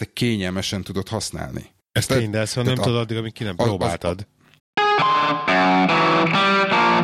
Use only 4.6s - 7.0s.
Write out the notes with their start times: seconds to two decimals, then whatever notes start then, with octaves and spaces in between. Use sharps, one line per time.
4.78 G#4
4.99 D3 C6
5.48 F#2
5.89 E3 F#3
6.35 G3
6.72 F3 A#3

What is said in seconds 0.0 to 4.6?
te kényelmesen tudod használni. Ez Tehát- tény, de ezt nem tudod addig, amíg ki nem az- próbáltad.